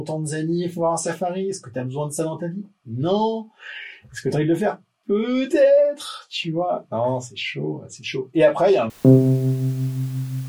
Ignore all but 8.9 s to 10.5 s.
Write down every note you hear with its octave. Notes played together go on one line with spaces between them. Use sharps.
C3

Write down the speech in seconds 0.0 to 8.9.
Tanzanie? Pour voir un safari Est-ce que tu as besoin de ça dans ta vie? Non. Est-ce que tu as envie de le faire? Peut-être, tu vois? Non, c'est chaud, c'est chaud. Et après, il y a un